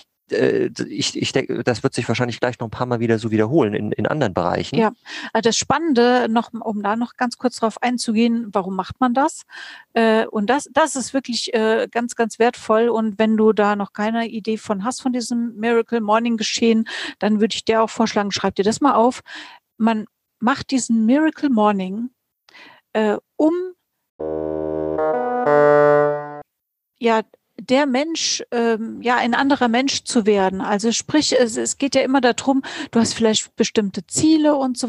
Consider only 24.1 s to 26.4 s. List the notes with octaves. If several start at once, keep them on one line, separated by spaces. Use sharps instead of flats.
D#2
D#3
B3
D3